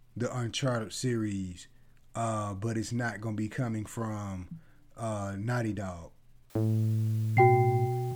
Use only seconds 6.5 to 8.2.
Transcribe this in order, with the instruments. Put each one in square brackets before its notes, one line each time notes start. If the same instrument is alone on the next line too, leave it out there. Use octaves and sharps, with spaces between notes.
[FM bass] A2
[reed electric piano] B2 [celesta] F#4 G5 C7